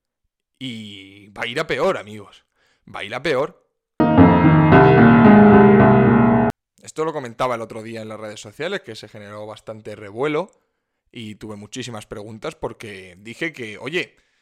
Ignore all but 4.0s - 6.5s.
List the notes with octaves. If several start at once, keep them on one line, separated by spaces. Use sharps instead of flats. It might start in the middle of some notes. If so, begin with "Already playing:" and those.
Already playing: F2 D#3 A#3 D#4
F2
D#3
C2
A#2
G#3
C2
C2
A#2